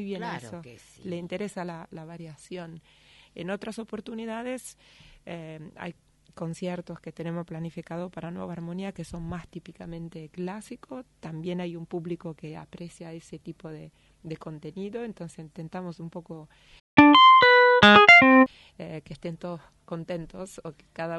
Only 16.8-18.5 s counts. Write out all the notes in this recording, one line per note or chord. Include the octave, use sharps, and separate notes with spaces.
D4
C6
B4
G#3
G#4
F5
C4